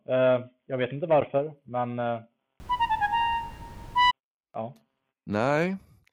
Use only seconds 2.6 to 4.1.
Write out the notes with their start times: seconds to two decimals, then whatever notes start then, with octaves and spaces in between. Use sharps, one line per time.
2.69 B5
2.79 A#5
2.90 A5
3.00 G#5
3.12 A#5
3.96 B5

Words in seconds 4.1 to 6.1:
ja. Nej,